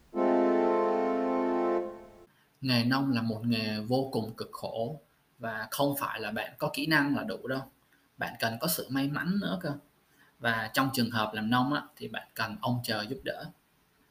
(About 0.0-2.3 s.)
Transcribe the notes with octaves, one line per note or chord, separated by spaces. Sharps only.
G#3 A3 C4 F4 A4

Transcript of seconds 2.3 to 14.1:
nghề nông là một nghề vô cùng cực khổ và không phải là bạn có kỹ năng là đủ đâu. Bạn cần có sự may mắn nữa cơ và trong trường hợp làm nông á, thì bạn cần ông trời giúp đỡ.